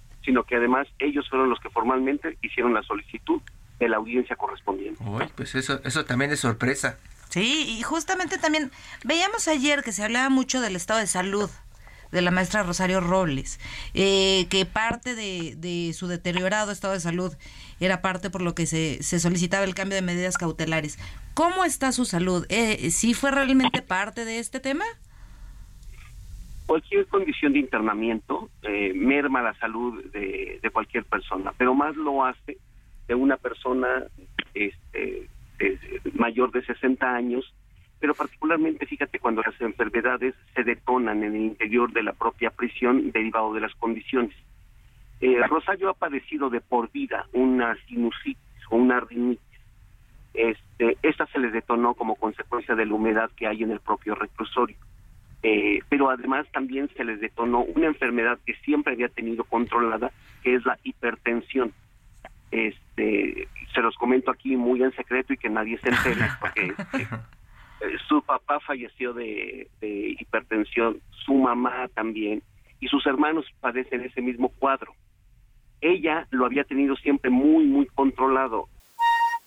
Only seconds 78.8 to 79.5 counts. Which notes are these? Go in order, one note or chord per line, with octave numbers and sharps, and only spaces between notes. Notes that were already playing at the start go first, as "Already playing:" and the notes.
A#5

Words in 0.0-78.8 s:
sino que además ellos fueron los que formalmente hicieron la solicitud de la audiencia correspondiente. pues eso, eso también es sorpresa. Sí, y justamente también veíamos ayer que se hablaba mucho del estado de salud de la maestra Rosario Robles, eh, que parte de, su deteriorado estado de salud era parte por lo que se, solicitaba el cambio de medidas cautelares. ¿Cómo está su salud? Eh, ¿Sí fue realmente parte de este tema? Cualquier condición de internamiento eh, merma la salud de, de cualquier persona, pero más lo hace de una persona este, mayor de 60 años, pero particularmente fíjate cuando las enfermedades se detonan en el interior de la propia prisión derivado de las condiciones. Eh, Rosario ha padecido de por vida una sinusitis o una rinitis. Este, esta se le detonó como consecuencia de la humedad que hay en el propio reclusorio. Eh, pero además también se les detonó una enfermedad que siempre había tenido controlada, que es la hipertensión. Este, se los comento aquí muy en secreto y que nadie se entere, porque eh, su papá falleció de, hipertensión, su mamá también, y sus hermanos padecen ese mismo cuadro. Ella lo había tenido siempre muy, muy controlado.